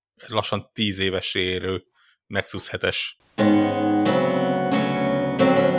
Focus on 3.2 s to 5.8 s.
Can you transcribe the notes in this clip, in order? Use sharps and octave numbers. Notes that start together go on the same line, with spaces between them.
G#2 D#3 G#3 B3 C#4
D2 C#3 F#3 B3 C4
D2 C#3 F#3 B3 C#4
F2 D3 F#3 B3 C4
C#4